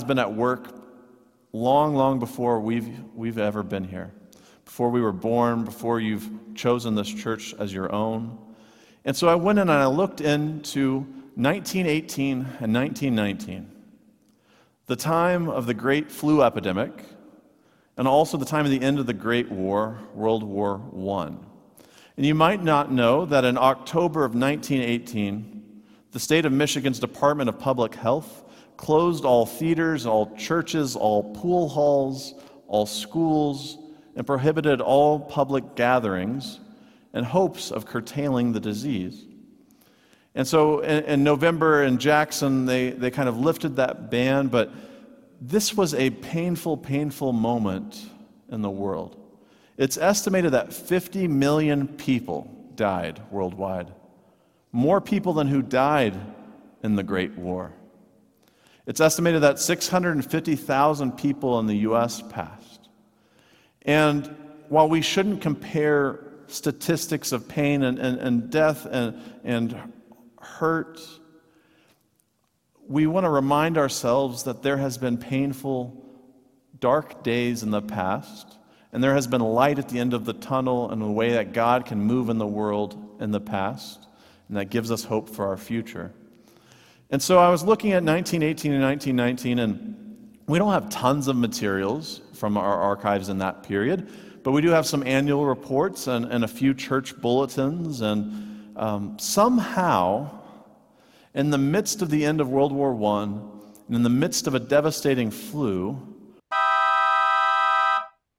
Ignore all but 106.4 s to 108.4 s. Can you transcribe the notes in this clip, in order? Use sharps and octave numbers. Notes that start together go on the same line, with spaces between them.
E5 G5 B5 D#6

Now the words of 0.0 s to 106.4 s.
been at work long, long before we've, we've ever been here, before we were born, before you've chosen this church as your own. And so, I went in and I looked into 1918 and 1919, the time of the great flu epidemic, and also the time of the end of the Great War, World War I. And you might not know that in October of 1918, the state of Michigan's Department of Public Health closed all theaters, all churches, all pool halls, all schools, and prohibited all public gatherings in hopes of curtailing the disease. And so in, in, November in Jackson, they, they kind of lifted that ban, but this was a painful, painful moment in the world. It's estimated that 50 million people died worldwide. More people than who died in the Great War. It's estimated that 650,000 people in the U.S. passed. And while we shouldn't compare statistics of pain and, and, and death and, and hurt, we want to remind ourselves that there has been painful, dark days in the past, and there has been light at the end of the tunnel and a way that God can move in the world in the past, and that gives us hope for our future. And so I was looking at 1918 and 1919, and we don't have tons of materials from our archives in that period, but we do have some annual reports and, and a few church bulletins, and um, somehow, in the midst of the end of World War I, and in the midst of a devastating flu,